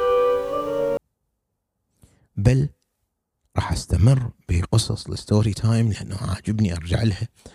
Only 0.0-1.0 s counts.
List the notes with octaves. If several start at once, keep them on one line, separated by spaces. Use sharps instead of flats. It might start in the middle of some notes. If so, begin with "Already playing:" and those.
Already playing: G4 B4
C#4
D3 C#5
D5
A#4 C#5
A#3